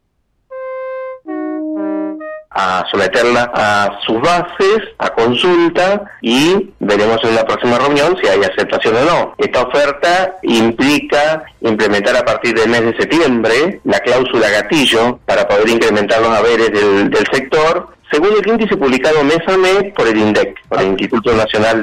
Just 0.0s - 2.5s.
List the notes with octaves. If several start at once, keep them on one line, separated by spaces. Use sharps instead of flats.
C5
D#4 F#4
G3
D#5